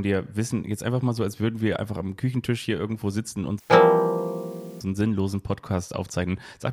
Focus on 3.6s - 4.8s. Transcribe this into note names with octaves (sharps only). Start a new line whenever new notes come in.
E3 F3 G3 A#3 C4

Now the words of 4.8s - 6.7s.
so einen sinnlosen Podcast aufzeichnen. Sag